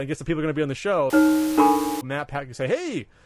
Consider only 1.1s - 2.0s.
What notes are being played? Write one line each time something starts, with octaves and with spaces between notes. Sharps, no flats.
D#4 B4 C#5
D4 A4 A#4 G#5 B5 C#6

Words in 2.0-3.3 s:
Matt Pat can say, "Hey,